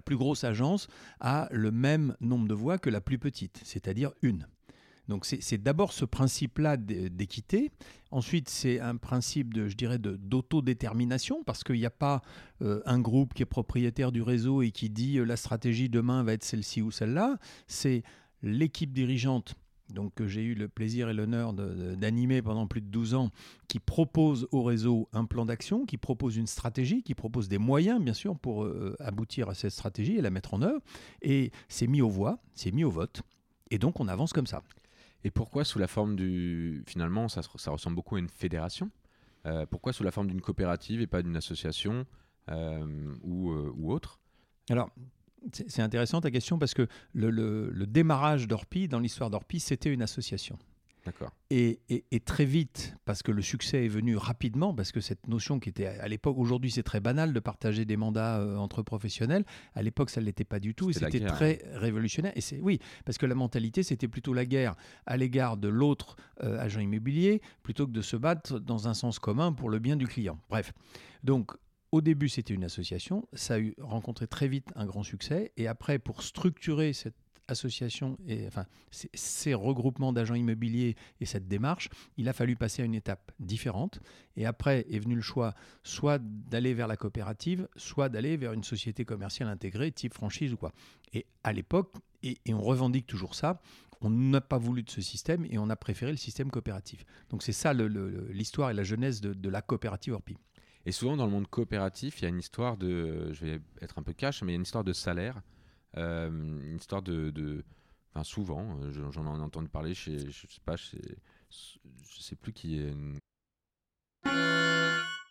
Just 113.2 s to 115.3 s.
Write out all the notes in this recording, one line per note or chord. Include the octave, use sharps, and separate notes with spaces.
E3 C#4 F4 C#6 F#6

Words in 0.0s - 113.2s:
plus grosse agence a le même nombre de voix que la plus petite, c'est-à-dire une. Donc c'est d'abord ce principe-là d'équité. Ensuite, c'est un principe de, je dirais, d'autodétermination, parce qu'il n'y a pas euh, un groupe qui est propriétaire du réseau et qui dit euh, la stratégie demain va être celle-ci ou celle-là. C'est l'équipe dirigeante donc que j'ai eu le plaisir et l'honneur d'animer pendant plus de 12 ans, qui propose au réseau un plan d'action, qui propose une stratégie, qui propose des moyens, bien sûr, pour euh, aboutir à cette stratégie et la mettre en œuvre. Et c'est mis aux voix, c'est mis au vote. Et donc on avance comme ça. Et pourquoi sous la forme du... Finalement, ça, ressemble beaucoup à une fédération. Euh, pourquoi sous la forme d'une coopérative et pas d'une association euh, ou, ou autre? Alors, c'est intéressant ta question parce que le, démarrage d'Orpi, dans l'histoire d'Orpi, c'était une association. D'accord. Et, très vite, parce que le succès est venu rapidement, parce que cette notion qui était à l'époque, aujourd'hui c'est très banal de partager des mandats euh, entre professionnels, à l'époque ça ne l'était pas du tout, et c'était très révolutionnaire. Et c'est oui, parce que la mentalité c'était plutôt la guerre à l'égard de l'autre euh, agent immobilier, plutôt que de se battre dans un sens commun pour le bien du client. Bref, donc au début, c'était une association. Ça a eu, rencontré très vite un grand succès. Et après, pour structurer cette association et enfin ces regroupements d'agents immobiliers et cette démarche, il a fallu passer à une étape différente. Et après est venu le choix soit d'aller vers la coopérative, soit d'aller vers une société commerciale intégrée, type franchise ou quoi. Et à l'époque, et, on revendique toujours ça, on n'a pas voulu de ce système et on a préféré le système coopératif. Donc c'est ça l'histoire et la genèse de, de la coopérative Orpi. Et souvent, dans le monde coopératif, il y a une histoire de. Je vais être un peu cash, mais il y a une histoire de salaire. Euh, une histoire de. enfin, souvent, euh, j'en ai entendu parler chez. Je sais pas, chez, je sais plus qui est.